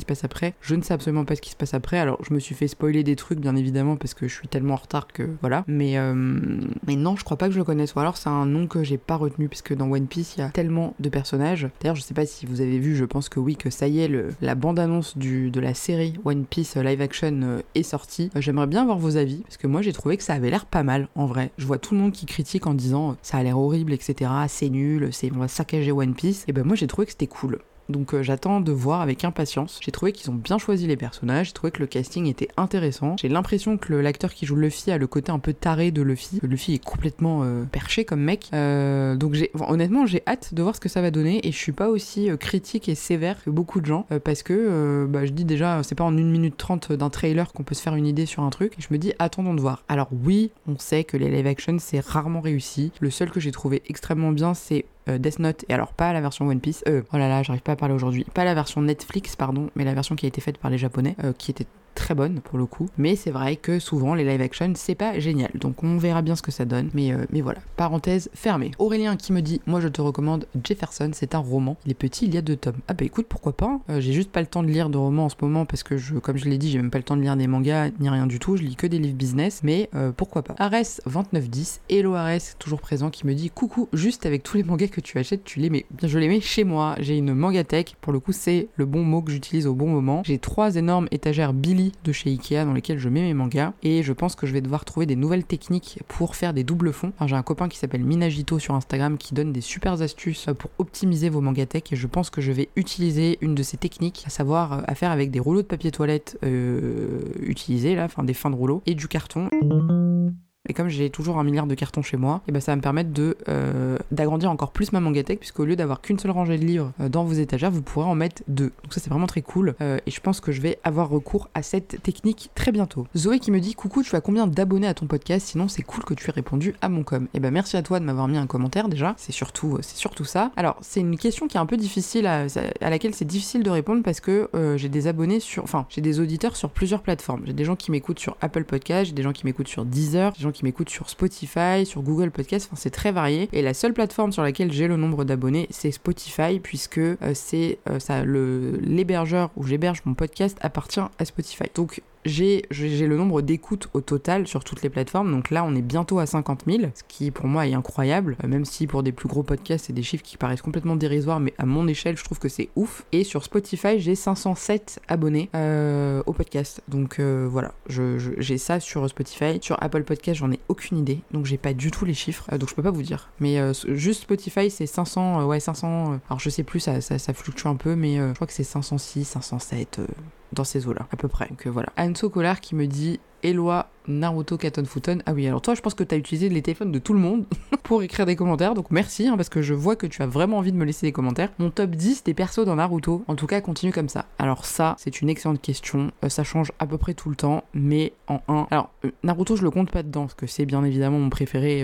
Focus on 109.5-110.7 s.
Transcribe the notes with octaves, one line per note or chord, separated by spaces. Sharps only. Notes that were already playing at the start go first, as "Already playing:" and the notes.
D#4
D3
D#3
E3
F3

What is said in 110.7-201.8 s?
Et comme j'ai toujours un milliard de cartons chez moi ben ça va me permettre d'agrandir encore plus ma mangatech puisqu'au lieu d'avoir qu'une seule rangée de livres dans vos étagères vous pourrez en mettre deux. Donc ça c'est vraiment très cool et je pense que je vais avoir recours à cette technique très bientôt Zoé qui me dit coucou tu as combien d'abonnés à ton podcast sinon c'est cool que tu aies répondu à mon com. Et ben merci à toi de m'avoir mis un commentaire déjà. C'est surtout c'est surtout ça. Alors c'est une question qui est un peu difficile à, à laquelle c'est difficile de répondre parce que euh, j'ai des abonnés sur enfin j'ai des auditeurs sur plusieurs plateformes. J'ai des gens qui m'écoutent sur Apple Podcast j'ai des gens qui m'écoutent sur Deezer des gens qui m'écoutent sur Spotify sur Google Podcast enfin c'est très varié. Et la seule plateforme sur laquelle j'ai le nombre d'abonnés c'est Spotify puisque euh, c'est euh, ça le l'hébergeur où j'héberge mon podcast appartient à Spotify. Donc j'ai j'ai j'ai le nombre d'écoutes au total sur toutes les plateformes. Donc là, on est bientôt à 50 000, ce qui pour moi est incroyable. Euh, même si pour des plus gros podcasts, c'est des chiffres qui paraissent complètement dérisoires, mais à mon échelle, je trouve que c'est ouf. Et sur Spotify, j'ai 507 abonnés euh, au podcast. Donc euh, voilà, je- je- j'ai ça sur Spotify. Sur Apple Podcast, j'en ai aucune idée, donc j'ai pas du tout les chiffres, euh, donc je peux pas vous dire. Mais euh, juste Spotify, c'est 500, euh, ouais 500. euh, alors je sais plus, ça, ça, ça fluctue un peu, mais je crois que c'est 506, 507. Dans ces eaux-là, à peu près. Donc voilà. Qui me dit Eloi Naruto Katon Futon. Ah oui, alors toi, je pense que tu as utilisé les téléphones de tout le monde pour écrire des commentaires, donc merci, hein, parce que je vois que tu as vraiment envie de me laisser des commentaires. Mon top 10 des persos dans Naruto, en tout cas, continue comme ça. Alors ça, c'est une excellente question, euh, ça change à peu près tout le temps, mais en un... Alors, euh, Naruto, je le compte pas dedans, parce que c'est bien évidemment mon préféré